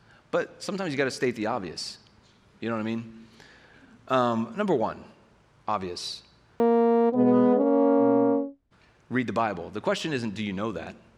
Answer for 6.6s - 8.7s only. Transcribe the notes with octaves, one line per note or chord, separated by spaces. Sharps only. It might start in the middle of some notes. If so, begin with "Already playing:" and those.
Already playing: A#3
B2 G#3 B3
A#3 C#4
B2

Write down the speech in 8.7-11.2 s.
read the Bible. The question isn't, do you know that?